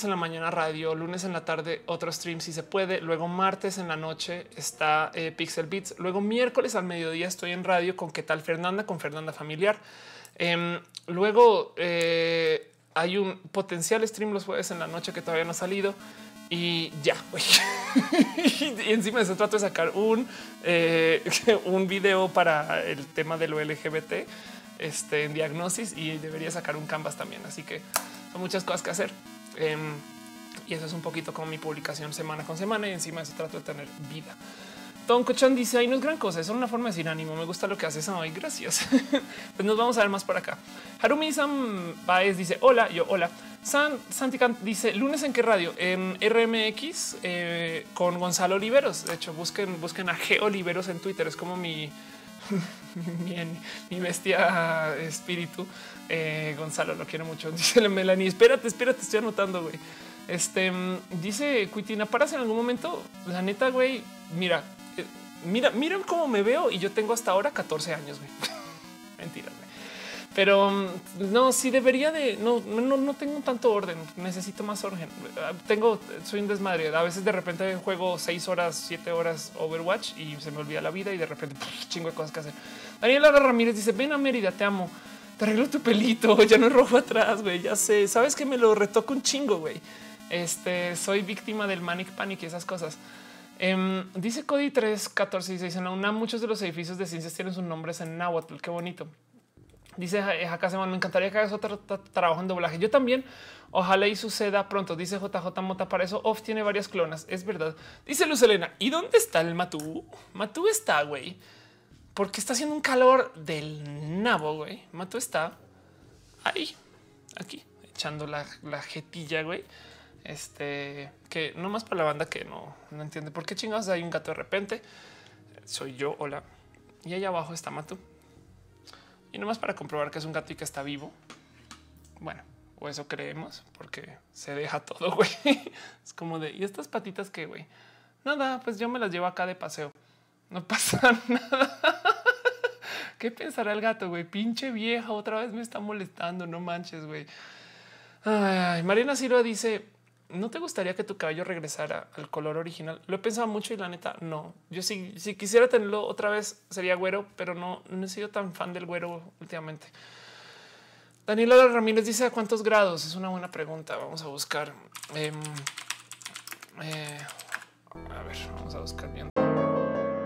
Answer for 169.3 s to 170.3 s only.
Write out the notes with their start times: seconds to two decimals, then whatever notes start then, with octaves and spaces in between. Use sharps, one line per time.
169.36 F#2 D#3 A3 C4 D#4 C5
169.57 C#5
169.76 C5
169.95 C#5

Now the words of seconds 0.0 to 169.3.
en la mañana radio, lunes en la tarde otro stream si se puede. Luego martes en la noche está eh, Pixel Beats. Luego miércoles al mediodía estoy en radio con qué tal Fernanda, con Fernanda Familiar. Em, luego eh, hay un potencial stream los jueves en la noche que todavía no ha salido y ya. y encima se trata de sacar un, eh, un video para el tema de lo LGBT este, en diagnosis y debería sacar un canvas también. Así que son muchas cosas que hacer. Em, y eso es un poquito como mi publicación semana con semana y encima eso trato de tener vida. Don Cochan dice ahí no es gran cosa, es una forma de decir ánimo. Me gusta lo que haces hoy. Gracias. pues nos vamos a ver más por acá. Harumi Sam Baez dice hola, yo hola. San Santicant dice lunes en qué radio en RMX eh, con Gonzalo Oliveros. De hecho, busquen, busquen a G Oliveros en Twitter. Es como mi, mi, bestia espíritu. Eh, Gonzalo lo quiero mucho. Dice Melanie. Espérate, espérate, estoy anotando. Güey. Este dice Cuitina, paras en algún momento. La neta, güey, mira, mira, miren cómo me veo y yo tengo hasta ahora 14 años. Mentira. Pero mm, no, sí debería de no, no, no tengo tanto orden. Necesito más orden. Tengo, soy un desmadre. A veces de repente juego seis horas, siete horas Overwatch y se me olvida la vida y de repente chingo de cosas que hacer. Daniela Ramírez dice: Ven a Mérida, te amo. Te arreglo tu pelito. Ya no es rojo atrás. Güey, ya sé. Sabes que me lo retoco un chingo. Güey, este soy víctima del manic panic y esas cosas. Em, dice Cody 314 y dice en la UNAM muchos de los edificios de ciencias tienen sus nombres en náhuatl. Qué bonito. Dice Jacá me encantaría que hagas otro trabajo en doblaje. Yo también. Ojalá y suceda pronto. Dice JJ Mota. Para eso Off tiene varias clonas. Es verdad. Dice Luz Elena. ¿Y dónde está el Matú? Matú está, güey. Porque está haciendo un calor del nabo, güey. Matú está ahí, aquí, echando la, la jetilla, güey. Este que no más para la banda que no, no entiende por qué chingados hay un gato de repente. Soy yo. Hola. Y allá abajo está Matú. Y nomás para comprobar que es un gato y que está vivo. Bueno, o eso creemos, porque se deja todo, güey. Es como de, ¿y estas patitas qué, güey? Nada, pues yo me las llevo acá de paseo. No pasa nada. ¿Qué pensará el gato, güey? Pinche vieja, otra vez me está molestando, no manches, güey. Ay, Mariana Silva dice, ¿no te gustaría que tu cabello regresara al color original? Lo he pensado mucho y la neta no. Yo sí, si quisiera tenerlo otra vez sería güero, pero no, no he sido tan fan del güero últimamente. Daniela Ramírez dice a cuántos grados? Es una buena pregunta. Vamos a buscar. Em, eh, a ver, vamos a buscar bien